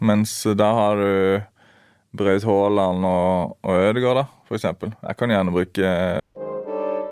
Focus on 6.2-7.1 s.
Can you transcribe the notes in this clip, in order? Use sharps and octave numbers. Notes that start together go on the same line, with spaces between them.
F#2 D#3 G#3 C5
G3 D4 D#4 A4 C#5 D5